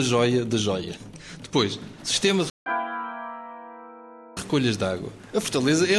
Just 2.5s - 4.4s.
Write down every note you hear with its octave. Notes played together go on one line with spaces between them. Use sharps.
A#3 E4 B4 G5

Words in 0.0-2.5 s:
joia da joia. Depois, sistema de